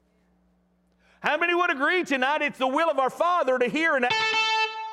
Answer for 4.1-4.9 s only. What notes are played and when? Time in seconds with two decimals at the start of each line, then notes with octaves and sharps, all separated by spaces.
4.11 A4
4.22 A4
4.34 A4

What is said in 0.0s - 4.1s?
How many would agree tonight it's the will of our Father to hear and to